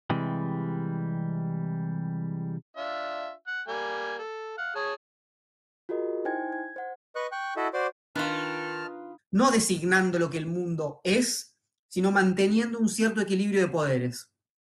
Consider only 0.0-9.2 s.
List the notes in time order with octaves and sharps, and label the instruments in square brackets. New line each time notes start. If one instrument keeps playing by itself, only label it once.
[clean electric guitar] C3 E3 G3 G#3
[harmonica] D4 F4 E5
F#5
G3 A#3 G#5
A4
F5 F#5
G#4 C#5 A5
[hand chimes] F4 F#4 G#4 A#4 D#5
D#4 E4 C5 G5 G#5 G#6
G#6
C5 F#5
[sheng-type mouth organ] B4 D#5 C#6 F#6
G5 C#6 F#6
E4 F#4 A4 D#5 E5
F#4 C5 D5 C6 D6
[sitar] D#3 [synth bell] D4 A#5 [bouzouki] F4 B4 [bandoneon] A5 F6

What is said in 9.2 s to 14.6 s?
no designando lo que el mundo es, sino manteniendo un cierto equilibrio de poderes.